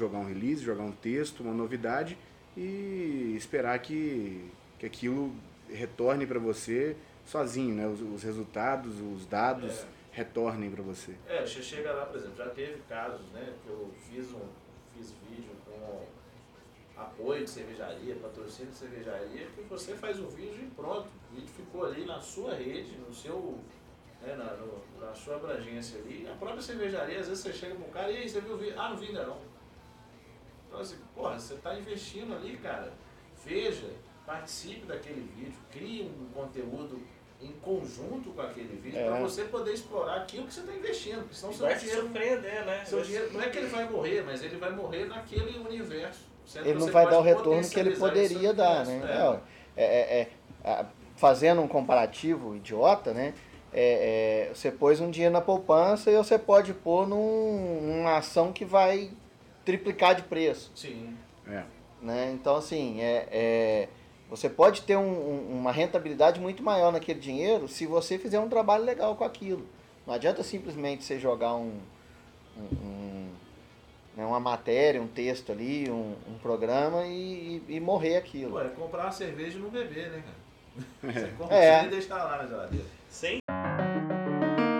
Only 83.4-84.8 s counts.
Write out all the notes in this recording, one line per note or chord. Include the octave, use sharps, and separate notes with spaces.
F#2
G#1
F#3
D#3
F#3
D3
D#4
A#3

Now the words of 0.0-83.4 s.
jogar um release, jogar um texto, uma novidade e esperar que, que aquilo retorne para você sozinho, né? Os, os resultados, os dados É. retornem para você. É, você chega lá, por exemplo, já teve casos, né, que eu fiz um fiz vídeo com apoio de cervejaria, patrocínio de cervejaria, que você faz o vídeo e pronto. O vídeo ficou ali na sua rede, no seu, né, na, no- na sua abrangência ali. A própria cervejaria, às vezes você chega pro cara e aí, você viu o vídeo? Ah, não vi ainda não. Então assim, porra, você está investindo ali, cara. Veja, participe daquele vídeo, crie um conteúdo em conjunto com aquele vídeo É. para você poder explorar aquilo que você está investindo, porque senão seu vai se dinheiro, surpreender, né? seu Vai se dinheiro, não é que ele vai morrer, mas ele vai morrer naquele universo. Ele não você vai dar o retorno que ele poderia dar, universo. né? É, é, é, é, fazendo um comparativo idiota, né? É, é, você pôs um dinheiro na poupança e você pode pôr num, numa ação que vai triplicar de preço. Sim. É. né? Então, assim, é, é, você pode ter um- um- uma rentabilidade muito maior naquele dinheiro se você fizer um trabalho legal com aquilo. Não adianta simplesmente você jogar um, um- um- né, uma matéria, um texto ali, um, um programa e, e- e morrer aquilo. Pô, é comprar uma cerveja e não beber, né, cara? Você compra É. e deixa lá na geladeira. Sem